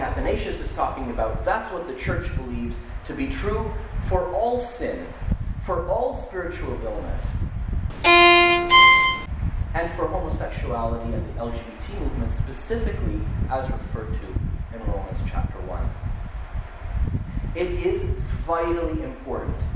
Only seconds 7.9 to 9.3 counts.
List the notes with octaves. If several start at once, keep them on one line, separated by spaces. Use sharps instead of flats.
F4
C6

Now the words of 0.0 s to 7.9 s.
Athanasius is talking about. That's what the church believes to be true for all sin, for all spiritual illness,